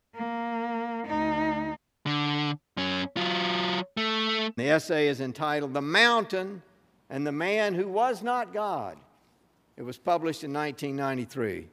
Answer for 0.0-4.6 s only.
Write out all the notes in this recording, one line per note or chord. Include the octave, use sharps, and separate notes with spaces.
A#3
D2 D#4
D3
F#2 C#4
F#3 F4
A3